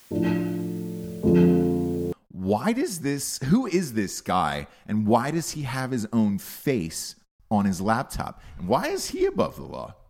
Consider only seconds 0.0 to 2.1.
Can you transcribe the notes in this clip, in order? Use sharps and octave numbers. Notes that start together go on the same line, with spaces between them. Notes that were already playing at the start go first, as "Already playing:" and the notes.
A2 F3 A3 D4
F2 D3 F3 G#3